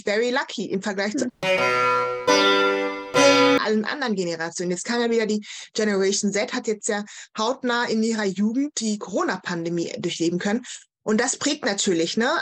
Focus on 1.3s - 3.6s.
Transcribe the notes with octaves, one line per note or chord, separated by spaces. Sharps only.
F#3
B2
G3 D4 B4
B2 B3 C#4